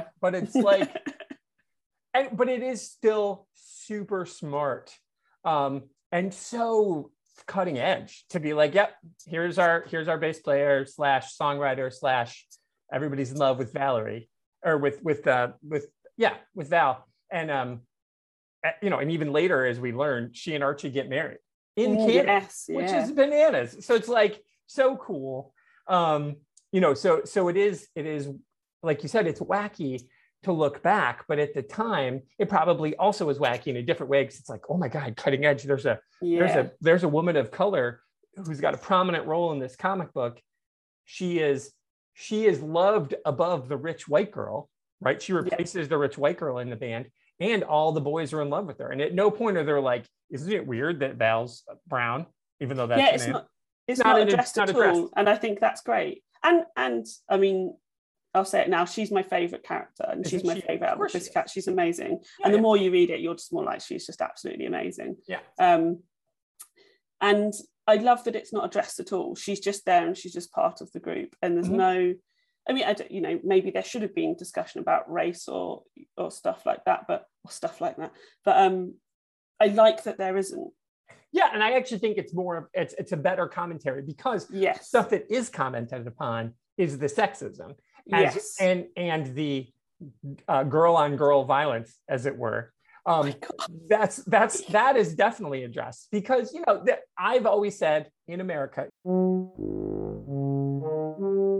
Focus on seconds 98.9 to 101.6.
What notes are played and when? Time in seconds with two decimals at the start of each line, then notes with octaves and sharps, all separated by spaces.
99.06 F#3
99.57 G#1
100.27 C#3
100.80 D#3
101.19 G3